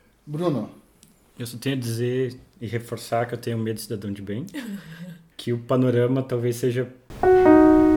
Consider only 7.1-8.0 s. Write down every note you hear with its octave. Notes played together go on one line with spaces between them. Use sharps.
F#4
D#4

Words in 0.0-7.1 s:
Bruno. Eu só tenho a dizer e reforçar que eu tenho medo de cidadão de bem, que o panorama talvez seja